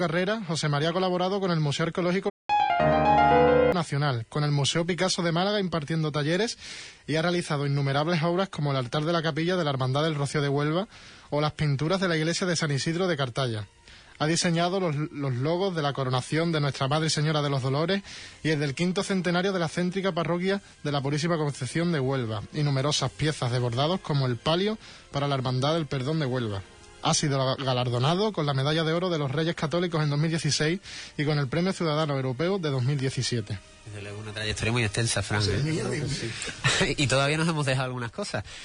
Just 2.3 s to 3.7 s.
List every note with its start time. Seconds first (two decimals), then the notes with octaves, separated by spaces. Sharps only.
2.49 G#5
2.60 G5
2.70 F5
2.80 D#2 D3 D#5
2.92 G5
3.05 G#5
3.18 F5
3.30 D#2 D3 B4
3.48 C5